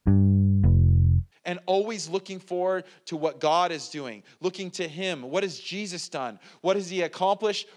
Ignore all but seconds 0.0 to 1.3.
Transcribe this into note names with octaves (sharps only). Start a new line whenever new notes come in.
G2
F1